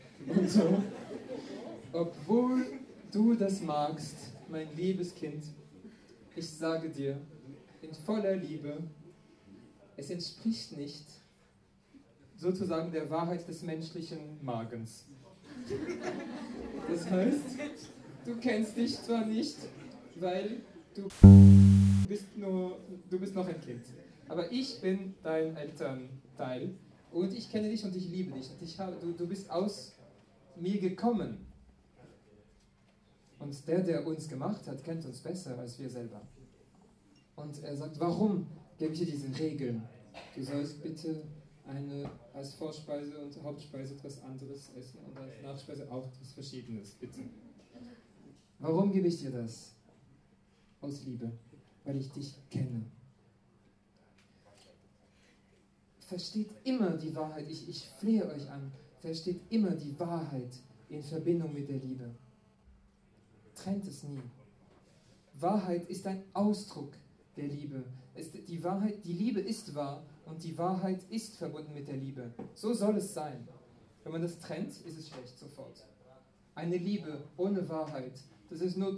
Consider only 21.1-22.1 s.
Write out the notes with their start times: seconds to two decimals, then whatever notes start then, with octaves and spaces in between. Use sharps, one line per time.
21.23 G2